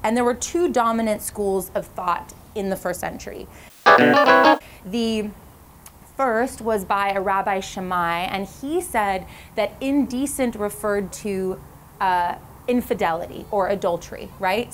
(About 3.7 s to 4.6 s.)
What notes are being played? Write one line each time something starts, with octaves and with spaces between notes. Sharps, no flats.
G4 G#4 B4 C#5 D5 E5
B2 D3
C#4 D5
C4 E4 B4 C#5
C#4 D#4 C#5 G#5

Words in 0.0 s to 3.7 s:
And there were two dominant schools of thought in the first century.